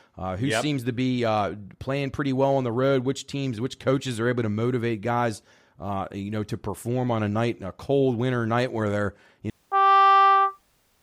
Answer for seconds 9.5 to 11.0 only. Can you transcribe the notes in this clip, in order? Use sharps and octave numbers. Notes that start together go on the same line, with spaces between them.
G4